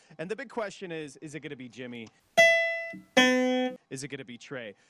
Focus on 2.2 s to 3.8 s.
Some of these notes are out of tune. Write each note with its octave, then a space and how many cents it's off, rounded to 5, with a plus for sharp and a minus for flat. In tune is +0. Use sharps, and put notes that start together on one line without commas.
E5 +20
B3 +45